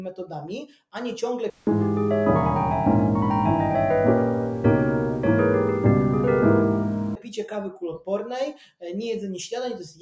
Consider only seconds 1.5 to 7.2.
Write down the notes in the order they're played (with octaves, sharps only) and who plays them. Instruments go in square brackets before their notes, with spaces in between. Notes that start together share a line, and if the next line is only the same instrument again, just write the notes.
[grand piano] G#2 E3 G#3
[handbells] G4
G#4
C#5 E5
[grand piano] E1 D#2 C#3 G3 C#4 [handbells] B5 D#6
[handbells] A#5 C#6
G#5 B5
G5 A#5
E5 G#5
[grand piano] A#1 G#2 E3 A#3 C#4
[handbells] A#5 C#6
B5
G5 A#5
[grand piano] G#1 G2 E3 [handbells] E5 G#5
[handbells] D#5 G5
G5
C#5 E5
B4 D#5
[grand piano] A#2 A#3 C#4 G4
[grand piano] C#2 B2 A#3 D#4 G4 [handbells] A#4 C#5
[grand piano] G#2 E3 A#3 [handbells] A#4 C#5
[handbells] G#4 B4
G4
G4
[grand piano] C#2 B2 G3 [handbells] G4
[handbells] G#4
B4
G4 A#4
[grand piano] G#2 E3 A#3 E4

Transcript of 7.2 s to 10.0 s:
picie kawy kuloodpornej, e, nie jedzenie śniadań, to jest